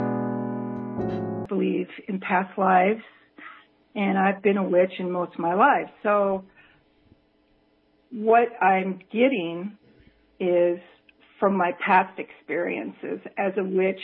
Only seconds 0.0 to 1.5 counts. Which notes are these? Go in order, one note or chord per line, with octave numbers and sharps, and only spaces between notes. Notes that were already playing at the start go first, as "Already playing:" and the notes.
Already playing: B2 G#3 B3 D4
A2 F3 G#3 C#4 F#4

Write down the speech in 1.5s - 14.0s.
believe in past lives and I've been a witch in most of my life. So what I'm getting is from my past experiences as a witch